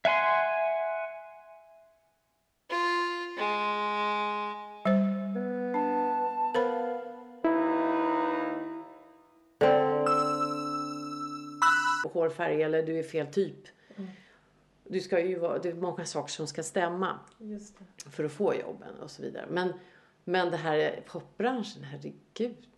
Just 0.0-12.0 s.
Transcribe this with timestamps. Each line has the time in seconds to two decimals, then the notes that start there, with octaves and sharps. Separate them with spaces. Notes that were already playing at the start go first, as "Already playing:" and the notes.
0.05 E5 F#5 G#5 C6
2.70 F4
3.37 G#3
4.85 G3 C5
5.35 B3
5.74 D4 A5
6.55 B3 A#4 C5 F5 B5
7.45 D#2 D#4 E4 B4
9.61 D3 C4
10.06 E6
11.62 B5 E6 F#6